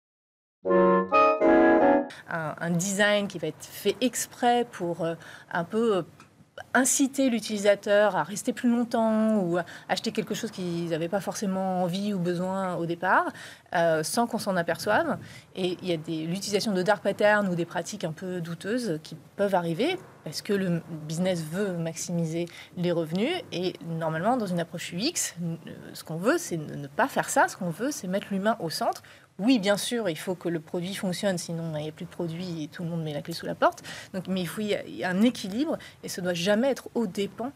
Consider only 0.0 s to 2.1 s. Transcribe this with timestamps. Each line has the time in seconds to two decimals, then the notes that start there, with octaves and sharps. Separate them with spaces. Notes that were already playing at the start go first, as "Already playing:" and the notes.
0.66 F#2 F#3 F4
1.12 C#4 D#4 A4 D#6
1.41 F#2 G#3 B3 C#4 E4
1.80 E3 F#3 B3 C#4 D4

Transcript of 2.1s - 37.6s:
un, design qui va être fait exprès pour euh, un peu inciter l'utilisateur à rester plus longtemps ou acheter quelque chose qu'ils n'avaient pas forcément envie ou besoin au départ, euh, sans qu'on s'en aperçoive. Et il y a l'utilisation de dark patterns ou des pratiques un peu douteuses qui peuvent arriver parce que le business veut maximiser les revenus. Et normalement, dans une approche UX, ce qu'on veut, c'est ne pas faire ça. Ce qu'on veut, c'est mettre l'humain au centre oui, bien sûr, il faut que le produit fonctionne, sinon il n'y a plus de produit et tout le monde met la clé sous la porte. Donc, mais il faut y un équilibre et ça ne doit jamais être au dépens